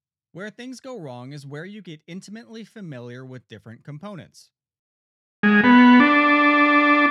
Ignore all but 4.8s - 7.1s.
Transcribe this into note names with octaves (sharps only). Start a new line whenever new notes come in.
G#3
B3
D4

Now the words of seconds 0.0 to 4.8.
where things go wrong is where you get intimately familiar with different components.